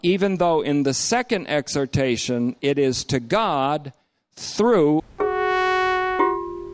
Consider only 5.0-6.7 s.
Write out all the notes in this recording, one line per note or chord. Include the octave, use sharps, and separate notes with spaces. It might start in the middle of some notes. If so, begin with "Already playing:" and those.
F#4 G#4
F4 G4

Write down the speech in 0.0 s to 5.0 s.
even though in the second exhortation it is to God through